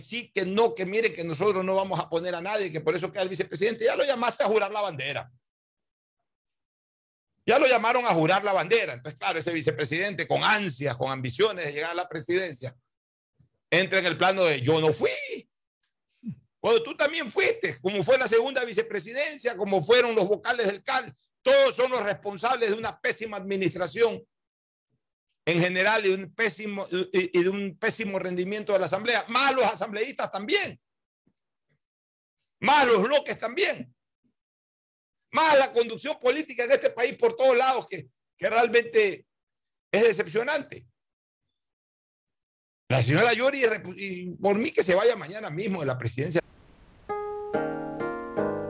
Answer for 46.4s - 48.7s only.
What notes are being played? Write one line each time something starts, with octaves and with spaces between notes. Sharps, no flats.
G#4
D#3 A#3 C#4
A#3 F4
G#2 D#3 D4 B4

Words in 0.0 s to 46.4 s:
sí, que no, que mire que nosotros no vamos a poner a nadie, que por eso queda el vicepresidente, ya lo llamaste a jurar la bandera. Ya lo llamaron a jurar la bandera. Entonces, claro, ese vicepresidente con ansias, con ambiciones de llegar a la presidencia, entra en el plano de yo no fui. Cuando tú también fuiste, como fue la segunda vicepresidencia, como fueron los vocales del CAL, todos son los responsables de una pésima administración en general y, un pésimo, y de un pésimo rendimiento de la Asamblea, más los asambleístas también, más los bloques también, más la conducción política en este país por todos lados que, que realmente es decepcionante. La señora Yori, por mí que se vaya mañana mismo de la presidencia